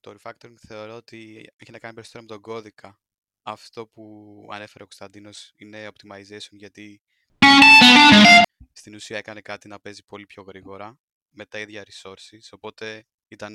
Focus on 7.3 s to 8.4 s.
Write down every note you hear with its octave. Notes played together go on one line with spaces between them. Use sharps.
C#4
A5
B3
D4
G#3
F5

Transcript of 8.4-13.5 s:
στην ουσία έκανε κάτι να παίζει πολύ πιο γρήγορα με τα ίδια resources, οπότε ήταν